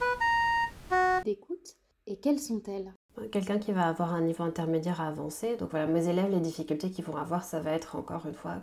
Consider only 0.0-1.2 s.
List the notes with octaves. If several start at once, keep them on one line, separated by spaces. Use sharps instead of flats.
B4
A#5
F#4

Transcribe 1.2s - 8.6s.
d'écoute. Et quelles sont-elles? Quelqu'un qui va avoir un niveau intermédiaire à avancer. Donc voilà, mes élèves, les difficultés qu'ils vont avoir, ça va être encore une fois,